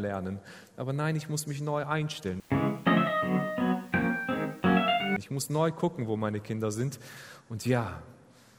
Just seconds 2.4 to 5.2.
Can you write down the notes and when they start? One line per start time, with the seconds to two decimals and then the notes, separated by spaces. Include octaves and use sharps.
2.52 C#3 E3 G#3
2.87 D3 F3 A3 C#4 D#5
2.97 E5
3.07 D#5
3.22 D3 F#3 B3
3.58 F#3 B3
3.94 F3 A#3 C#4 G5
4.29 D#3 G#3 C4
4.64 F#3 A#3 C#4
4.77 E5
4.88 F5
5.00 D3 G3 F#5